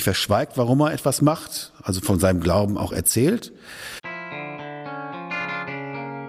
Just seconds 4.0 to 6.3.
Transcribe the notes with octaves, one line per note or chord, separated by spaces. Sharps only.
F3 E4
D3
D3
C#4
F3
D4 F4
C#3
D4 F4
C#3 D4
A#3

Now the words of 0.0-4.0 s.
verschweigt, warum er etwas macht, also von seinem Glauben auch erzählt.